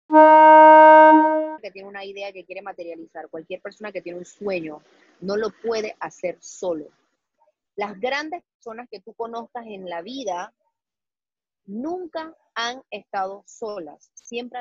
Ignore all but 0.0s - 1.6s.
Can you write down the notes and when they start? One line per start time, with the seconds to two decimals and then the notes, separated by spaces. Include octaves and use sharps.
0.12 D#4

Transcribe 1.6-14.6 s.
que tiene una idea que quiere materializar, cualquier persona que tiene un sueño, no lo puede hacer solo. Las grandes personas que tú conozcas en la vida nunca han estado solas. Siempre